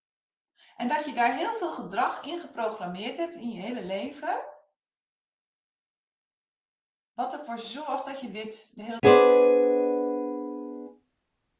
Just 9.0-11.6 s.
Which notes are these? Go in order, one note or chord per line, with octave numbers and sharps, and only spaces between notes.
B3 D4 G#4 B4 C5 D5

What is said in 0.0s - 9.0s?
En dat je daar heel veel gedrag in geprogrammeerd hebt in je hele leven. Wat ervoor zorgt dat je dit de hele